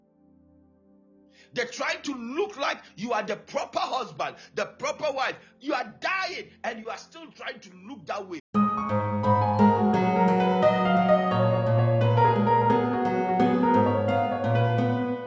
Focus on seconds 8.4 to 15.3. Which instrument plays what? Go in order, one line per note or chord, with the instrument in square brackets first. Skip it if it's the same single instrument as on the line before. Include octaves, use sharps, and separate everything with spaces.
[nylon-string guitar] G#3 [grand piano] D#6
[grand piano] C#6
[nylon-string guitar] G#2
[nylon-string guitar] G#2 [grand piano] B5
[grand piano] G#5
[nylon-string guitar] G#3 [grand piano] A#4
[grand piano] F#4
[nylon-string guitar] F#3 [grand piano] G#4
[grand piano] A#4
[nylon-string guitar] F#3
[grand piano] B4
[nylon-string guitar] F#3 [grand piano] D#5
[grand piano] F5
[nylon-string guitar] F#3
[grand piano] D#5
[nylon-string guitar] A#2 [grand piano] C#5
[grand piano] C#5
[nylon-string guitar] A#2
[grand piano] C#5
[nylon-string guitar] A#2 [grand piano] B4
[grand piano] A#4
G#4
[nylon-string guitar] G#3
[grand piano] A#4
A#4
[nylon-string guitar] B3 [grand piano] G#4
[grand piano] F#4
[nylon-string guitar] F#3
[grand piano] F#4
F#4
[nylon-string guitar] B3 [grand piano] G#4
[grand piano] A#4
[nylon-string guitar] G#2
[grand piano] C#5
[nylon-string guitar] B3 [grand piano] F5
[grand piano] C#5
[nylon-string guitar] A#2
[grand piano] B4
[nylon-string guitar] B3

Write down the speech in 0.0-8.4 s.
They're trying to look like you are the proper husband, the proper wife. You are dying and you are still trying to look that way.